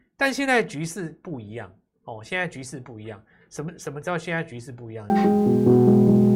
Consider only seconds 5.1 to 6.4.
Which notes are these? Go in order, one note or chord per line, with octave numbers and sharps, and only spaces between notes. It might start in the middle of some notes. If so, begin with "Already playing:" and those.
Already playing: F#3 G#3 G5
G#3
B2
B2
G#3
G#3